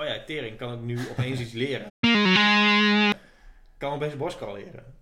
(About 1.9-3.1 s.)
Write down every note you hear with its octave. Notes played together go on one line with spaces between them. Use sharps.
A#3
G#3
F#3
G#3